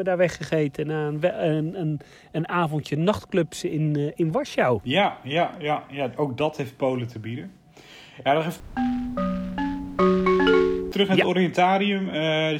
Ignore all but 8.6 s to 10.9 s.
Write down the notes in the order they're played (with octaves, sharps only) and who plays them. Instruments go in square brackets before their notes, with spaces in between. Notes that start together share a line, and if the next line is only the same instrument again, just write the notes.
[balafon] B3
F#3
C#4
F#3 F#4
F#4
C#4
A4
F#4